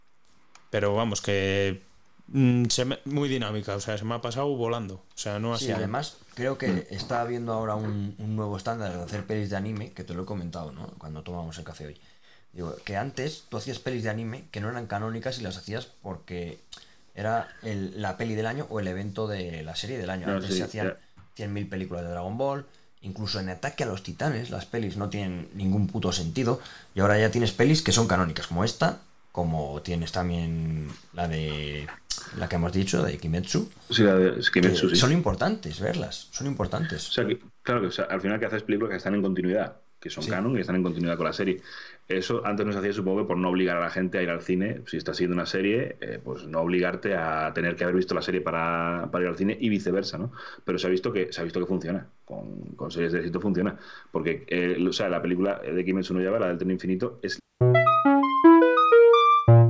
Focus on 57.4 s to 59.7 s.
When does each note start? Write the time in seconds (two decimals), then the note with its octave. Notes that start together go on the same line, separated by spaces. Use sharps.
57.61 B2
57.74 E5
57.86 D#6
58.05 C#4
58.23 C6
58.44 E4
58.61 B4
58.77 D#6
58.92 A#4
59.13 D6
59.48 A#2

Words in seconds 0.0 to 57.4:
Pero vamos, que. mm, se me- muy dinámica, o sea, se me ha pasado volando. O sea, no ha Sí, además, creo que está habiendo ahora un, un nuevo estándar de hacer pelis de anime, que te lo he comentado, ¿no? Cuando tomamos el café hoy. Digo, que antes tú hacías pelis de anime que no eran canónicas y las hacías porque era el- la peli del año o el evento de la serie del año. No, Antes sí, se hacían ya. 100.000 películas de Dragon Ball Incluso en Ataque a los Titanes, las pelis no tienen ningún puto sentido. Y ahora ya tienes pelis que son canónicas, como esta, como tienes también la de. La que hemos dicho, de Kimetsu. Sí, la de Kimetsu, sí. Son importantes verlas, son importantes. O sea, que, claro, que o sea, al final que haces películas que están en continuidad, que son Sí. canon y están en continuidad con la serie. Eso antes no se hacía, supongo, que por no obligar a la gente a ir al cine. Si estás siguiendo una serie, eh, pues no obligarte a tener que haber visto la serie para, para ir al cine y viceversa, ¿no? Pero se ha visto que se ha visto que funciona. Con, con series de éxito funciona. Porque, eh, o sea, la película de Kimetsu no Yaiba, la del tren infinito, es